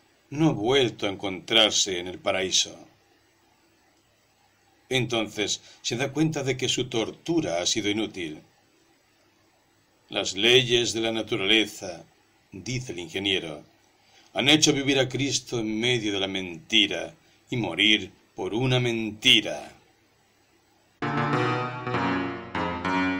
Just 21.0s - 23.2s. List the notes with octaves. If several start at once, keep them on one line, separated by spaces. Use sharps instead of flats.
A#2 D3
A#2 D3
B2 D#3
B2
F#2 A#2
F2 G#2
F#2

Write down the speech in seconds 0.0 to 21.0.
no ha vuelto a encontrarse en el paraíso. Entonces se da cuenta de que su tortura ha sido inútil. Las leyes de la naturaleza, dice el ingeniero, han hecho vivir a Cristo en medio de la mentira y morir por una mentira.